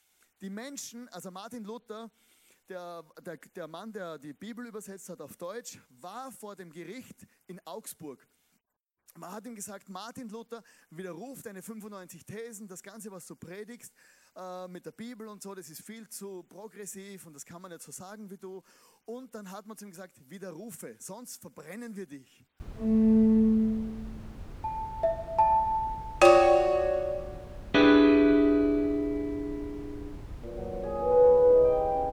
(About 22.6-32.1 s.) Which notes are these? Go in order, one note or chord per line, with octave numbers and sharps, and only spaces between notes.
A3
A5
E5
A5
F4 F#4 C#5 D5 G5
D4 E4 G4 G#4 B4
A#2
F#3
C5
G#4
E3
B4
C#6
E3
D#4
G5
G4
C#4